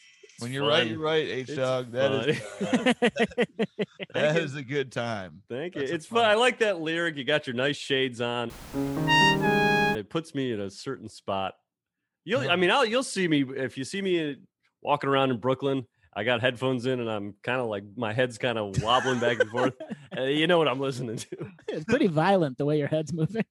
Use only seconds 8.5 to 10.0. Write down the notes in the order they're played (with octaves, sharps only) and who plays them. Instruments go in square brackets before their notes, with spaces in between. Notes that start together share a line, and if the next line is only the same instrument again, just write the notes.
[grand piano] C#3
D#3
[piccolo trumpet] A#5
[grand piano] G3
[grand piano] G#3 [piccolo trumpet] G#5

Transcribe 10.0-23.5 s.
It puts me in a certain spot. You'll, I mm. mean, I'll, you'll see me if you see me walking around in Brooklyn. I got headphones in, and I'm kind of like my head's kind of wobbling back and forth. Uh, you know what I'm listening to? it's pretty violent the way your head's moving.